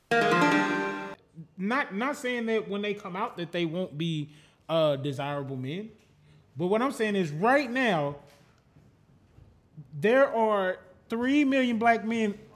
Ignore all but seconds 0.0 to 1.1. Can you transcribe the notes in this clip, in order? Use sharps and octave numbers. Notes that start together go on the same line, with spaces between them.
A#3
G#3
F3
D4
G3